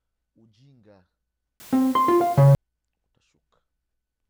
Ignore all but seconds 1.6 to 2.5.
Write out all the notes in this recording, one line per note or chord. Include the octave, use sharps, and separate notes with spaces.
C4
C6
F4
F5
C#3